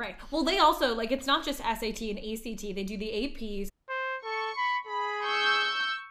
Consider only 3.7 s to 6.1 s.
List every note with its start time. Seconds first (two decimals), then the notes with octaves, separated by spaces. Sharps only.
3.89 C5
4.24 A4 C#6
4.57 B5
4.87 G#4 B5
5.25 C#6 E6 G6